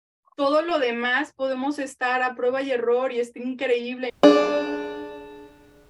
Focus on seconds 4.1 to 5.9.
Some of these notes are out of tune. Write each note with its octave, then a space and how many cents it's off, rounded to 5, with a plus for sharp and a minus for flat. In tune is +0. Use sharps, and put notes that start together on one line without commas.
D4 +0 G#4 +20